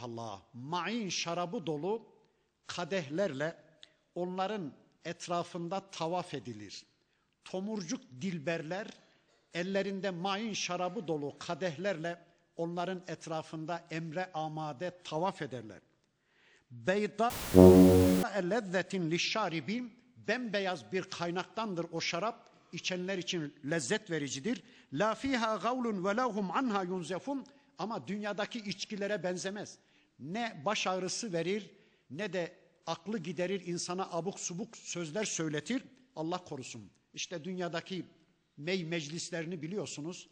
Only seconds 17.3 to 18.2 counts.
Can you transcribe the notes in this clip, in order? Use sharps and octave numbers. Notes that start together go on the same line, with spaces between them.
F#2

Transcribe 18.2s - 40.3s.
lezzetin lişşaribin bembeyaz bir kaynaktandır o şarap içenler için lezzet vericidir. La fiha gavlun ve lahum anha yunzefun ama dünyadaki içkilere benzemez. Ne baş ağrısı verir ne de aklı giderir insana abuk subuk sözler söyletir. Allah korusun. İşte dünyadaki mey meclislerini biliyorsunuz.